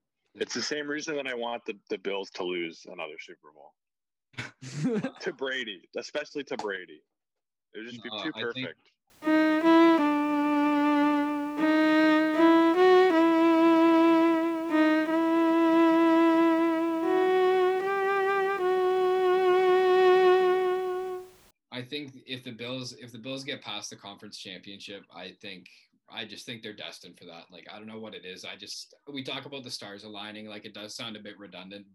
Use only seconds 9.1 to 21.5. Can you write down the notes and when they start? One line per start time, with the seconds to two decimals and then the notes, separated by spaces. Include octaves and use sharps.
9.25 D#4
9.64 E4
10.02 D4
11.59 D#4
12.36 E4
12.76 F#4
13.14 E4
14.71 D#4
15.10 E4
17.05 F#4
17.84 G4
18.62 F#4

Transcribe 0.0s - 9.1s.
it's the same reason that I want the, the Bills to lose another Super Bowl to Brady, especially to Brady. It would just be uh, too perfect.